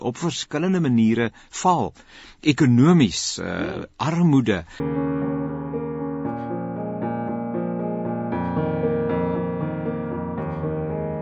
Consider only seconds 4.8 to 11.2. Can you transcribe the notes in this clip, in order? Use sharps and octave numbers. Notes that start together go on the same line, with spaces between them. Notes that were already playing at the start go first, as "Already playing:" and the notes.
Already playing: D#2 C#3 A#3
C#4
D#2
C#3
A#3
C#4
A#2
F3
G#3
A#2
A#2
F3
G#3
A#2
F2
D#3
A#3
F2
F2
D#3
A#3
F2
D#2
D#3
G#3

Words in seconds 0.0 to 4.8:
op verskillende maniere val. Ekonomies, uh, armoede,